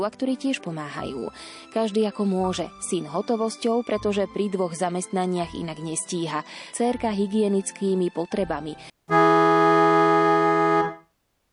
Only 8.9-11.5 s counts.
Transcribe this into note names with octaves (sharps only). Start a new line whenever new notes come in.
E3 G#4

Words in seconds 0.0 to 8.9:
a ktorí tiež pomáhajú. Každý ako môže. Syn hotovosťou, pretože pri dvoch zamestnaniach inak nestíha. Cérka hygienickými potrebami